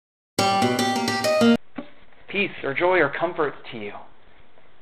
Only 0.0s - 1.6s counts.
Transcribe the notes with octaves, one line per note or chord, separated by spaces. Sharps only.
G3
B2
G4
A#3
G4
D#5
A#3